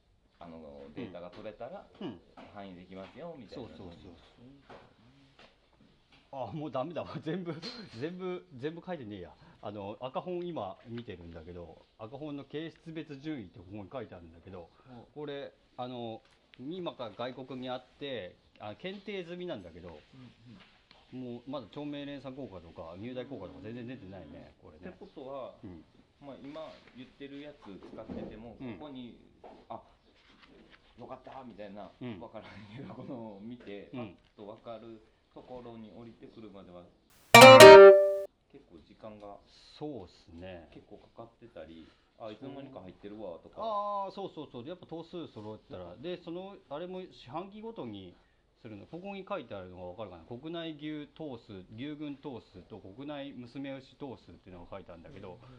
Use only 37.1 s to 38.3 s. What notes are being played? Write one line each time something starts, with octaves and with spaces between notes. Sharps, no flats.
A#3
A#2 C4
G3 D#4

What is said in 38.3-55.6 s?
結構時間がそうっすね。結構かかってたりあいつの間にか入ってるわとか。ああそうそうそう。やっぱ頭数揃ったら。でそのあれも四半期ごとにするの。ここに書いてあるのが分かるかな。国内牛頭数牛群頭数と国内娘牛頭数っていうのが書いてあるんだけど